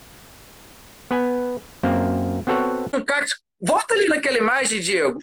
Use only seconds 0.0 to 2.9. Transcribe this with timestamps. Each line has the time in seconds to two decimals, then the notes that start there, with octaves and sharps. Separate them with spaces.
1.11 B3 B4 G#5
1.83 F#2 A#3 C4
2.47 B3 C4 F#4 A4 C#5 F#5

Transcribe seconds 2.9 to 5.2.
um cactus. Volta ali naquela imagem, Diego,